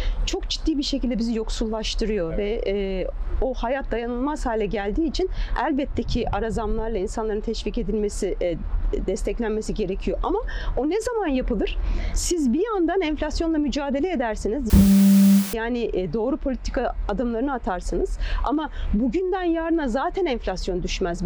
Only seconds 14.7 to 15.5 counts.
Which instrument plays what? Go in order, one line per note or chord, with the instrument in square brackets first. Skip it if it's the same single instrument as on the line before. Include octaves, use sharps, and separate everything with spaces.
[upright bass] G3